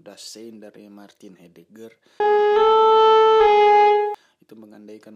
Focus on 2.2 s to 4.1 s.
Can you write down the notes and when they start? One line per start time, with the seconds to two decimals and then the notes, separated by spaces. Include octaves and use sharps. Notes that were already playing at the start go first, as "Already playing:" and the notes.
Already playing: G#4
2.56 A4
3.40 G#4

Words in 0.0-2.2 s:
uh, Dasein dari Martin Heidegger